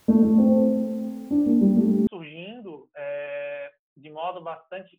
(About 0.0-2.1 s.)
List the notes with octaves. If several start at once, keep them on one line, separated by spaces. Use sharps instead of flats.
A3
A3
C4
D4
A#3
G3
A3